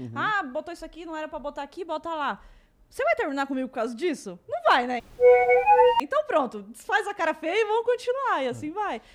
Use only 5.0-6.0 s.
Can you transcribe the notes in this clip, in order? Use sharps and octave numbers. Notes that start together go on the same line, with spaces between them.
B4 F#5
B4 F#5
G5
B4 G#5
A5
A#5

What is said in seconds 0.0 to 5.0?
Ah, botou isso aqui, não era pra botar aqui, bota lá. Você vai terminar comigo por causa disso? Não vai, né?